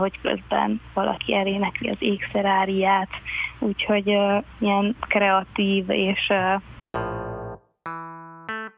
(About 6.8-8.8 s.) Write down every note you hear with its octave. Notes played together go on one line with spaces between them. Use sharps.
A#1 A2 F3
E3
A3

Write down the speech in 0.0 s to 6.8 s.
hogy közben valaki elénekli az ékszeráriát, úgyhogy ilyen kreatív és